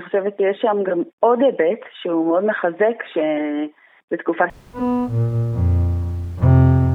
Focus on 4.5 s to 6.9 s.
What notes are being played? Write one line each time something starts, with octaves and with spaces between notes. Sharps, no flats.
B3
A#2
F2
F2 C3